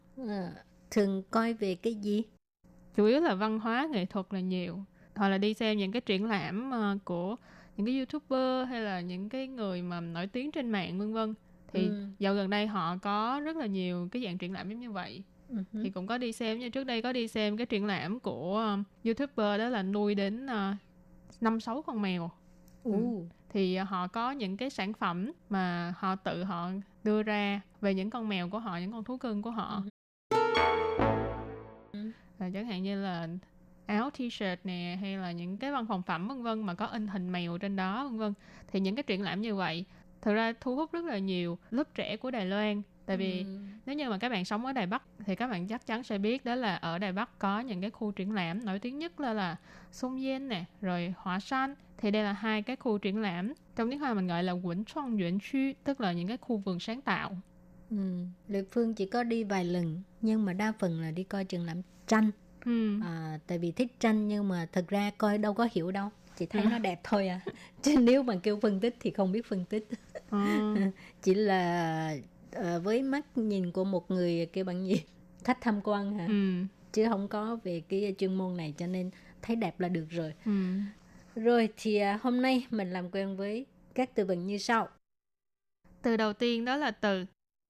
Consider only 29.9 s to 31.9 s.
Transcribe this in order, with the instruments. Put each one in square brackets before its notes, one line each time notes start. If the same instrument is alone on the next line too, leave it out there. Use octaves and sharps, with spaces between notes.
[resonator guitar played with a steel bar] A4 A#4
[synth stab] E2 C#6
A1 A2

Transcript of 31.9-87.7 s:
hứ. à, chẳng hạn như là áo t-shirt nè hay là những cái văn phòng phẩm vân vân mà có in hình mèo trên đó vân vân thì những cái triển lãm như vậy thực ra thu hút rất là nhiều lớp trẻ của Đài Loan tại vì Ừ. nếu như mà các bạn sống ở Đài Bắc thì các bạn chắc chắn sẽ biết đó là ở Đài Bắc có những cái khu triển lãm nổi tiếng nhất là là Sông Yên nè, rồi Hỏa San thì đây là hai cái khu triển lãm trong tiếng Hoa mình gọi là Quỳnh 创 Yuan 区 tức là những cái khu vườn sáng tạo. Ừ. Lệ Phương chỉ có đi vài lần nhưng mà đa phần là đi coi triển lãm tranh. Ừ. À, tại vì thích tranh nhưng mà thực ra coi đâu có hiểu đâu. Chỉ thấy nó đẹp thôi à. Chứ nếu mà kêu phân tích thì không biết phân tích. Ờ. Chỉ là ờ, với mắt nhìn của một người kêu bằng gì? Khách tham quan hả? ừ. Chứ không có về cái chuyên môn này cho nên thấy đẹp là được rồi. Ừ. Rồi thì à, hôm nay mình làm quen với các từ vựng như sau. Từ đầu tiên đó là từ